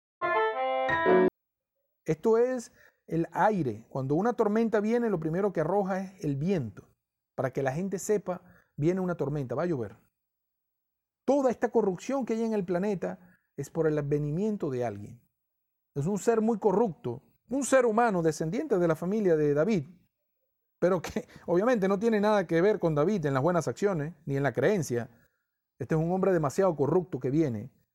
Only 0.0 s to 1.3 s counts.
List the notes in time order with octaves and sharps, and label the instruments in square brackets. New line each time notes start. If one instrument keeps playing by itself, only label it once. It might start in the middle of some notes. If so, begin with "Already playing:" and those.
[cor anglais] F4 [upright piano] E5
[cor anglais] A4
C4
[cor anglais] E4 [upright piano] A#6
[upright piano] F#3 A#3 D4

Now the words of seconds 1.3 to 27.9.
Esto es el aire. Cuando una tormenta viene, lo primero que arroja es el viento, para que la gente sepa, viene una tormenta, va a llover. Toda esta corrupción que hay en el planeta es por el advenimiento de alguien. Es un ser muy corrupto, un ser humano descendiente de la familia de David, pero que obviamente no tiene nada que ver con David en las buenas acciones ni en la creencia. Este es un hombre demasiado corrupto que viene.